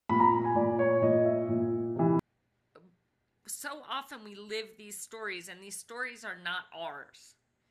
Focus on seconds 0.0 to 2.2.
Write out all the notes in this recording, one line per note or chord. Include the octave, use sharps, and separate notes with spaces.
A#2 B5
A#5
G#5
A#2 D5
C#5
A#2 D#5
E5
A#2
C3 E3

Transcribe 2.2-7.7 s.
so often we live these stories, and these stories are not ours.